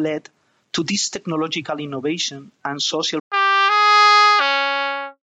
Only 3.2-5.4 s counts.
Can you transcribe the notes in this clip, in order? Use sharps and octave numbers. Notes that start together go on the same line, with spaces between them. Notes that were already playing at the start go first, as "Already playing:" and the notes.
G4
G#4
C#4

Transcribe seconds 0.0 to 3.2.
led to this technological innovation and social